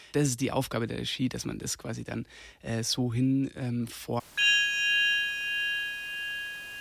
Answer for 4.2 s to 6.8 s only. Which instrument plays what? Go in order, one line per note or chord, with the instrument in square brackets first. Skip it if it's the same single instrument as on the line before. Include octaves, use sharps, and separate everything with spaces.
[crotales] G#6 D#7 F7 G7